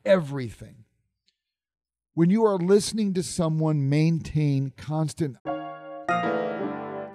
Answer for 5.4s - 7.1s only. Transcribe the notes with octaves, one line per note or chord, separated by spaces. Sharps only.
D#3 C#5 F5
A#2 F3 F5 D#6 F6 A#6
G#2 D3 E3 A3 A#3 E4
G2 D3 G3 D4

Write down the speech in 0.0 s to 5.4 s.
everything. When you are listening to someone, maintain constant